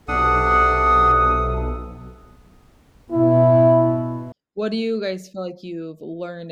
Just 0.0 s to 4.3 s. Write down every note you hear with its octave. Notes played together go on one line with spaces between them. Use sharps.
B1 C3 D4 A4 F#5 D#6
B2 E4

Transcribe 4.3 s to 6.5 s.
What do you guys feel like you've learned?